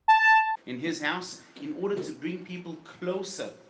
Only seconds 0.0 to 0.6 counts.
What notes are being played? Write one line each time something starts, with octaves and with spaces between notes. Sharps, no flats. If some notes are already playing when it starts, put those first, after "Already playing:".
A5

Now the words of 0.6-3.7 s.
in his house in order to bring people closer